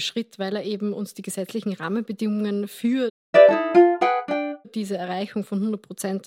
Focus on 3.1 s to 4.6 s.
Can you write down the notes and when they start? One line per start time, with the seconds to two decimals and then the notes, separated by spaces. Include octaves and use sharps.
3.34 G4 B4 D5 E5
3.49 D#4 E4 A4
3.75 F4
4.01 G#4 B4 F#5 G5
4.28 D4 G5